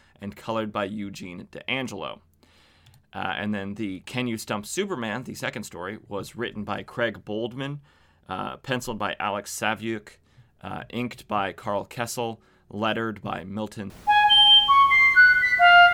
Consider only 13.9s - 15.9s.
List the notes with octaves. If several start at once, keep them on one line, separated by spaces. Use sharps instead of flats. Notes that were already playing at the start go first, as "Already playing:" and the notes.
G#5
G7
C#6
C7
F#6
B6
F5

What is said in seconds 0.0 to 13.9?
and colored by Eugene D'Angelo. Uh, and then the Can You Stump Superman, the second story, was written by Craig Boldman, uh, penciled by Alex Saviuk, uh, inked by Karl Kesel, lettered by Milton